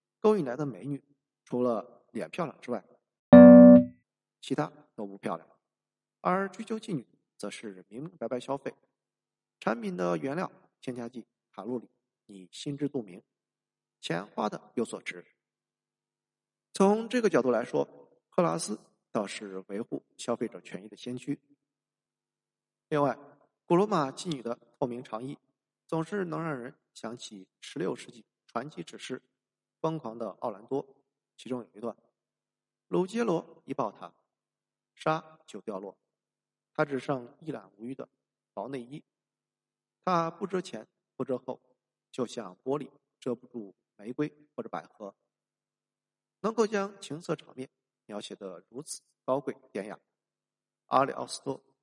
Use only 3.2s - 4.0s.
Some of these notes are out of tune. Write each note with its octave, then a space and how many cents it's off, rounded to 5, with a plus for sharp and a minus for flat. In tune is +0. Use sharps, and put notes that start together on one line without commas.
F#3 -10 B3 +0 D5 -5